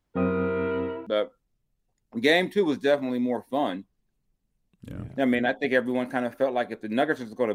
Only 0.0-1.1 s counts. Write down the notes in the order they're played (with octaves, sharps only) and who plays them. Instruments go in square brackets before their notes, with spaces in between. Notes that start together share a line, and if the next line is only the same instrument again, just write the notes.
[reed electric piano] F#2 C4 D#6 [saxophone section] C3 E4 A#4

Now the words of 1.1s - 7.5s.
But game two was definitely more fun. yeah. I mean, I think everyone kind of felt like if the Nuggets was going to